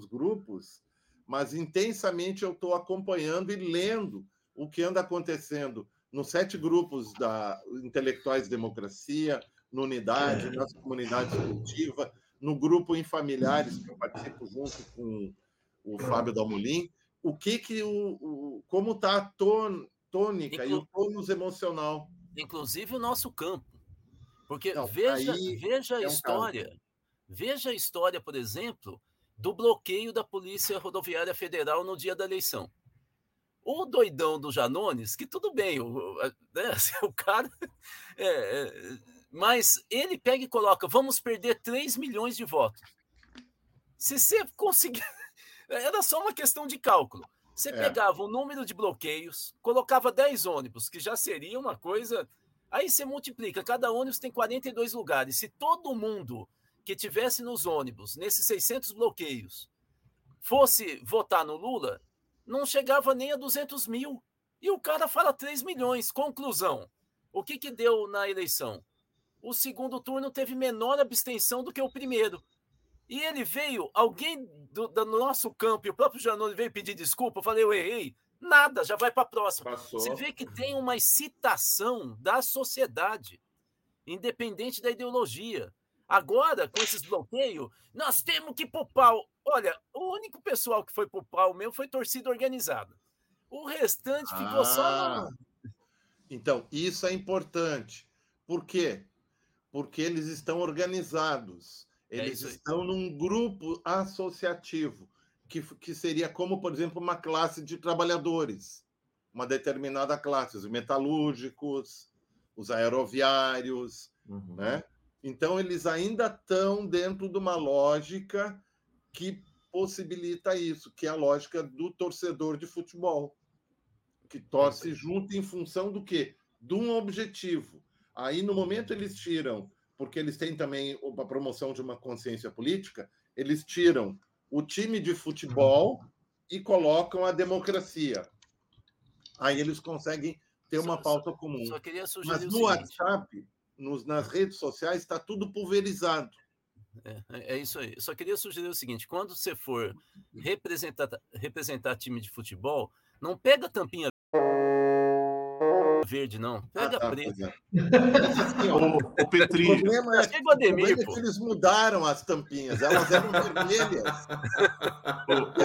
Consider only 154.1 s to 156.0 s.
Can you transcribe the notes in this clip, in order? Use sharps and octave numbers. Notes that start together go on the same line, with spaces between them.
D#3
C#3
D#3
F#3
D#3